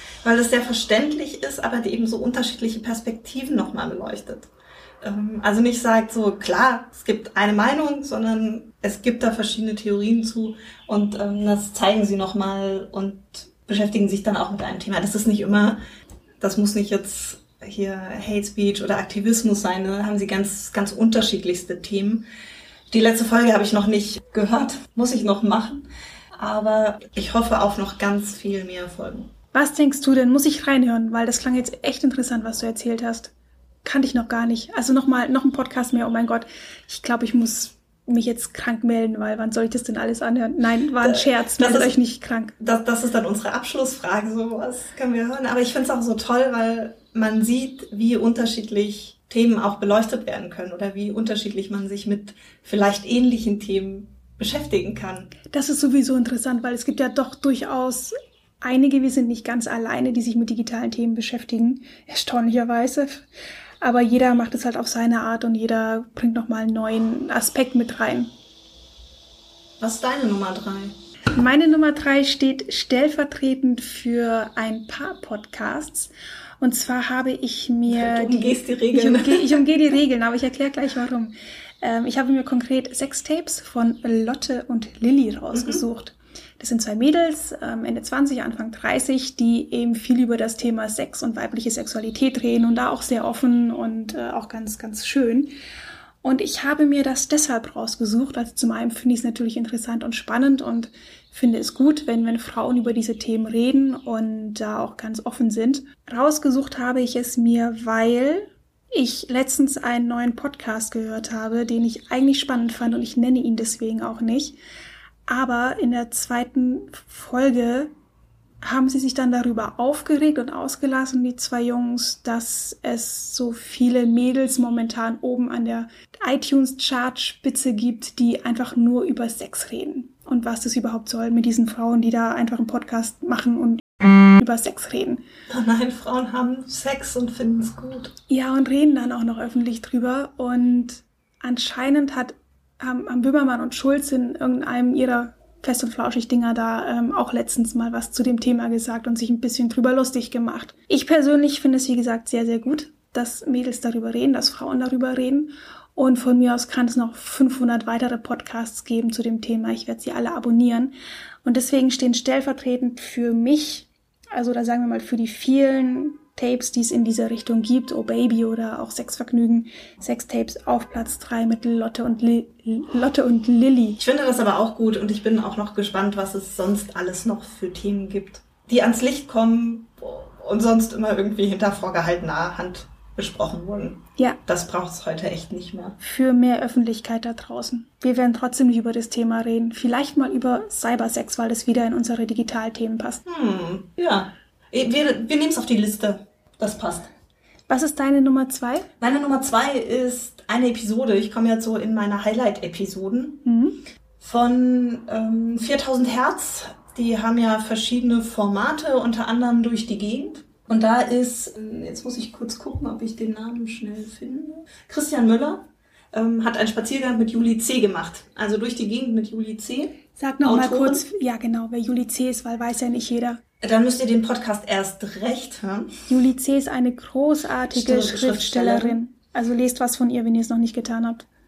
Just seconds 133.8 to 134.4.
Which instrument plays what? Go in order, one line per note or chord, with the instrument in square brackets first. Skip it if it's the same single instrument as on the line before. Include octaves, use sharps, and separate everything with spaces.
[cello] G3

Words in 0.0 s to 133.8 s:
weil es sehr verständlich ist, aber die eben so unterschiedliche Perspektiven nochmal beleuchtet. Ähm, also nicht sagt so, klar, es gibt eine Meinung, sondern es gibt da verschiedene Theorien zu und ähm, das zeigen sie nochmal und beschäftigen sich dann auch mit einem Thema. Das ist nicht immer, das muss nicht jetzt hier Hate Speech oder Aktivismus sein, da haben sie ganz, ganz unterschiedlichste Themen. Die letzte Folge habe ich noch nicht gehört, muss ich noch machen, aber ich hoffe auf noch ganz viel mehr Folgen. Was denkst du denn? Muss ich reinhören? Weil das klang jetzt echt interessant, was du erzählt hast kannte ich noch gar nicht. Also nochmal, noch ein Podcast mehr. Oh mein Gott, ich glaube, ich muss mich jetzt krank melden, weil wann soll ich das denn alles anhören? Nein, war ein Scherz, meldet euch nicht krank. Das, das ist dann unsere Abschlussfrage, so was können wir hören. Aber ich finde es auch so toll, weil man sieht, wie unterschiedlich Themen auch beleuchtet werden können oder wie unterschiedlich man sich mit vielleicht ähnlichen Themen beschäftigen kann. Das ist sowieso interessant, weil es gibt ja doch durchaus einige, wir sind nicht ganz alleine, die sich mit digitalen Themen beschäftigen, erstaunlicherweise. Aber jeder macht es halt auf seine Art und jeder bringt nochmal einen neuen Aspekt mit rein. Was ist deine Nummer drei? Meine Nummer drei steht stellvertretend für ein paar Podcasts. Und zwar habe ich mir. Du umgehst die, die Regeln. Ich umgehe, ich umgehe die Regeln, aber ich erkläre gleich warum. Ähm, ich habe mir konkret sechs Tapes von Lotte und Lilly rausgesucht. Mhm. Das sind zwei Mädels, ähm, Ende 20, Anfang 30, die eben viel über das Thema Sex und weibliche Sexualität reden und da auch sehr offen und äh, auch ganz, ganz schön. Und ich habe mir das deshalb rausgesucht. Also zum einen finde ich es natürlich interessant und spannend und finde es gut, wenn, wenn Frauen über diese Themen reden und da auch ganz offen sind. Rausgesucht habe ich es mir, weil ich letztens einen neuen Podcast gehört habe, den ich eigentlich spannend fand und ich nenne ihn deswegen auch nicht. Aber in der zweiten Folge haben sie sich dann darüber aufgeregt und ausgelassen, die zwei Jungs, dass es so viele Mädels momentan oben an der iTunes-Chart-Spitze gibt, die einfach nur über Sex reden. Und was das überhaupt soll mit diesen Frauen, die da einfach einen Podcast machen und